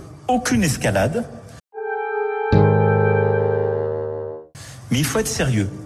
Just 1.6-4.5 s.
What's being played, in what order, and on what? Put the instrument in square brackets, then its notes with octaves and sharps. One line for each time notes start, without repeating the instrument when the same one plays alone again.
[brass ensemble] G#4 A4 G5
[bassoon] D#2 [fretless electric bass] G#2 D#3